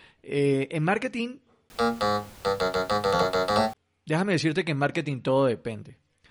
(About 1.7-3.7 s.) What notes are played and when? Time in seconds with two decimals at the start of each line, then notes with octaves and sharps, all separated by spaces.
1.79 A#2
2.01 G#2
2.45 G2
2.60 F#2
2.74 F#2
2.90 G#2
3.04 G2
3.13 F2
3.20 F#2
3.33 F#2
3.48 G#2
3.56 A2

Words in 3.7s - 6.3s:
déjame decirte que en marketing todo depende.